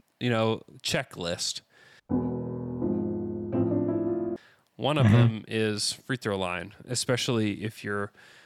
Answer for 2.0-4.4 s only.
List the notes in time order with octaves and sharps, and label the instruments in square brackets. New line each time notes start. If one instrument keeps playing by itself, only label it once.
[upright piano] E1 E2 B2 B3
G#1 G#2 F3
A1 A2 F3 C4
D4
E4
F4